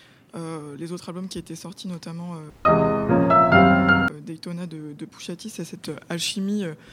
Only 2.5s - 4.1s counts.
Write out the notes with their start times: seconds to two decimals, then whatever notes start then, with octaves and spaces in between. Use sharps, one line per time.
2.65 E2 C3 E3 G#3 D#5 D#6
3.09 A#2 F3 A#3 C#4
3.30 E5 E6
3.52 F#2 D#3 G3 C4 F5 F6
3.89 F6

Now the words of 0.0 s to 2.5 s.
euh, les autres albums qui étaient sortis, notamment